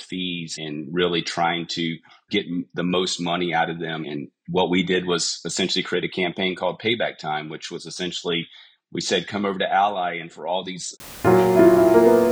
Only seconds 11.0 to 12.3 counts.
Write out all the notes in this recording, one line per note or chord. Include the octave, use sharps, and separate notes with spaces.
A#2 F#3 F4
E4
F4
E4
A#3
B3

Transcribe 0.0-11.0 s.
fees and really trying to get the most money out of them. And what we did was essentially create a campaign called Payback Time, which was essentially we said, come over to Ally, and for all these